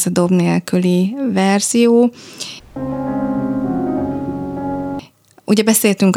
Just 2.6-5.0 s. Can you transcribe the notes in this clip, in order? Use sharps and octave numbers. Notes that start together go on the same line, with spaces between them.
C#2 C4
C#4
G#3 C#4
C4
C3
F3 F#4
F4
D#4
F#1 C#4
F#3
F#2 C#4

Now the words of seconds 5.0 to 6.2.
Ugye beszéltünk